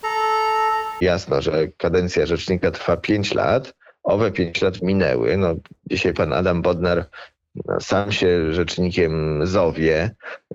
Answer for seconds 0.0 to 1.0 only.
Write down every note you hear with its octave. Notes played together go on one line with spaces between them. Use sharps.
A4 A#5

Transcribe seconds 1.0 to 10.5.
jasno, że kadencja rzecznika trwa 5 lat, owe 5 lat minęły. No, dzisiaj pan Adam Bodnar sam się rzecznikiem zowie.